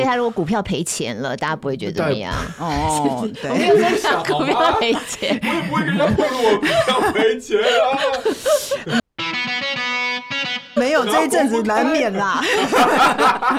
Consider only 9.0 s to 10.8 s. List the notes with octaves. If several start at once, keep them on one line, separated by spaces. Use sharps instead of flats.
E3
B3
B3
C#4
B3
C#4
B3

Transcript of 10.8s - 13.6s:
没有这一阵子难免啦。